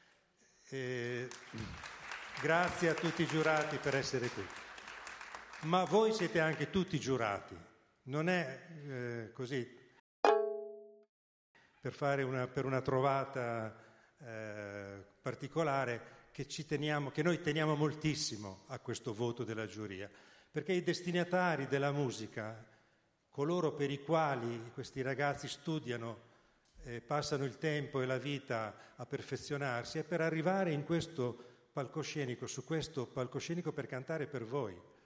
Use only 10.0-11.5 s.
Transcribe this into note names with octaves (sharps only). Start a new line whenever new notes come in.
A3 G#4 G#5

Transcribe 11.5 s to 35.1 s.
per fare una, per una trovata eh, particolare che, teniamo, che noi teniamo moltissimo a questo voto della giuria, perché i destinatari della musica, coloro per i quali questi ragazzi studiano, eh, passano il tempo e la vita a perfezionarsi, è per arrivare in questo palcoscenico, su questo palcoscenico per cantare per voi.